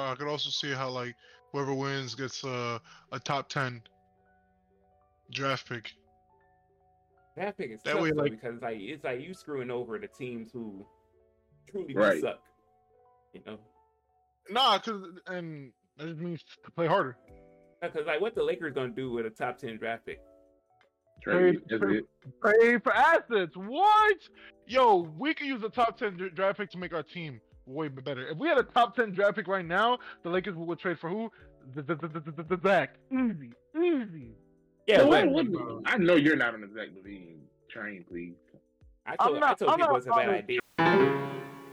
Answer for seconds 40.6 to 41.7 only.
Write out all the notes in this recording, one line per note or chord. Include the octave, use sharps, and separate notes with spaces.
E3
F3
G3
C#3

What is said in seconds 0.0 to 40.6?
I could also see how like whoever wins gets a a top ten draft pick. Draft pick is That tough way, like- because like it's like you screwing over the teams who truly Right. suck. You know, Nah, cause and that just means to play harder. because like what the Lakers gonna do with a top ten draft pick? Trade. Trade- trade- for assets. What? Yo, we could use a top ten draft pick to make our team way better. If we had a top ten draft pick right now, the Lakers would trade for who? Zach. Easy, easy. Yeah, So but what- what- I know you're not on the Zach LaVine train, please. I told, I'm not. I told I'm people not it's a bad idea.